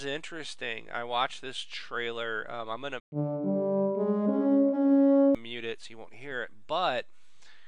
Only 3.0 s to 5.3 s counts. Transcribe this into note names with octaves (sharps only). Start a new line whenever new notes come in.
D3
G3
G#3
C#4
C#4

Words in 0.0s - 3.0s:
interesting. I watched this trailer. Um, I'm gonna